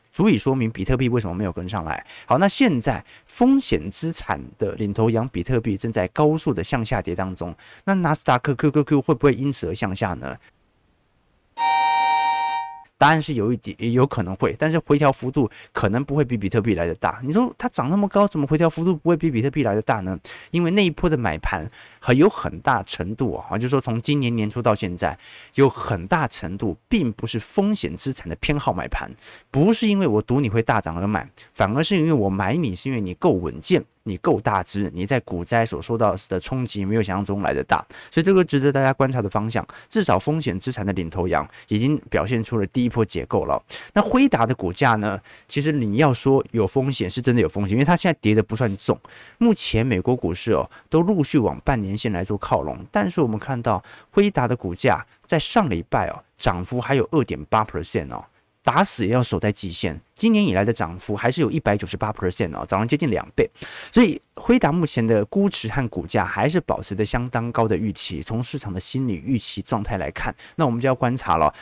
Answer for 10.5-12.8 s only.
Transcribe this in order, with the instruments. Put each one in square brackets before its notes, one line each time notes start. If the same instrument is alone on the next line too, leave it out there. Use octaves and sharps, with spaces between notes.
[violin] G5 A#5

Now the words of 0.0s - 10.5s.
足以说明比特币为什么没有跟上来。好，那现在风险资产的领头羊比特币正在高速的向下跌当中，那纳斯达克 QQQ 会不会因此而向下呢？